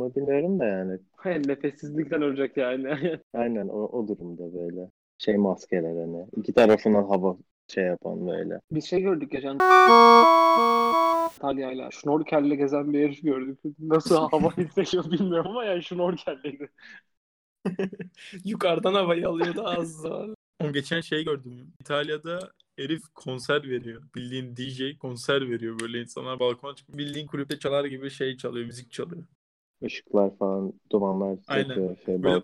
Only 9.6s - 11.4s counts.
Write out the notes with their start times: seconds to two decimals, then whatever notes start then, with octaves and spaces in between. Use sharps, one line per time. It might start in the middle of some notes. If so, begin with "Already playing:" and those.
Already playing: F#4
9.70 D6
9.87 A#3 C#6
10.22 E4
10.57 A#3
10.92 E4